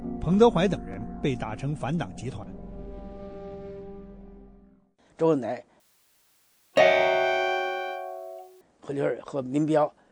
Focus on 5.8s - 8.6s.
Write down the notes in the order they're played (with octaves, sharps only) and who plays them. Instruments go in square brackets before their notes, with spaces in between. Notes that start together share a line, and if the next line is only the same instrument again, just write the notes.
[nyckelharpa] F#4 G5 [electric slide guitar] C#5 E5 F#5 [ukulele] D#5